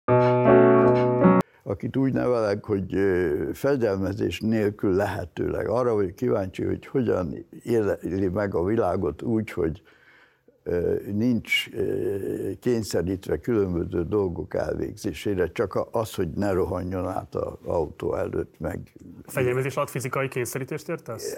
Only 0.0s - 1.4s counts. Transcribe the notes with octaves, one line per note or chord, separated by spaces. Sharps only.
B2
A3 C#4 F#4
B2
F#3 C#4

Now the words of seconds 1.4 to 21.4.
akit úgy nevelek, hogy fegyelmezés nélkül lehetőleg. Arra vagy kíváncsi, hogy hogyan éli meg a világot úgy, hogy nincs kényszerítve különböző dolgok elvégzésére, csak az, hogy ne rohanjon át az autó előtt meg. A fegyelmezés alatt fizikai kényszerítést értesz?